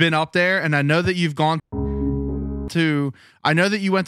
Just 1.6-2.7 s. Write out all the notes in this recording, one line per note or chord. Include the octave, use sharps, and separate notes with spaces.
C#2
C#3
G#3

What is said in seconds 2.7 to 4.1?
to. I know that you went